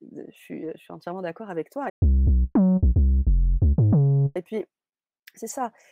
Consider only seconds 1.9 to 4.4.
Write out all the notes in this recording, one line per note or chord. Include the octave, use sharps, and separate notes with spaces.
C2
B1
F#3
A#1
C2
F1
C#2
G#2
C#3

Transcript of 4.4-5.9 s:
Et puis, c'est ça.